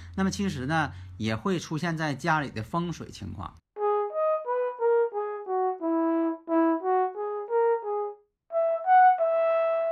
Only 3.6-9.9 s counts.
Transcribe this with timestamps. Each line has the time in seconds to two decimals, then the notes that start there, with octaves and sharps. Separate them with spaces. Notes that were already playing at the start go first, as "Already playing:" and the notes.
3.79 G#4
4.12 D#5
4.47 B4
4.80 A#4
5.14 G#4
5.47 F#4
5.82 E4
6.49 E4
6.83 F#4
7.17 G#4
7.50 A#4
7.84 G#4
8.53 E5
8.86 F#5
9.20 E5